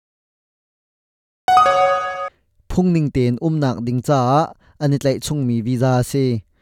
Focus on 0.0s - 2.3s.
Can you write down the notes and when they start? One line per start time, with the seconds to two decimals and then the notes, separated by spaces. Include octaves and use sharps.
1.48 F#5
1.57 D#6
1.66 C#5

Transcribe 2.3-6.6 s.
phungning ten umnak dingcha ani tlai chung mi visa se.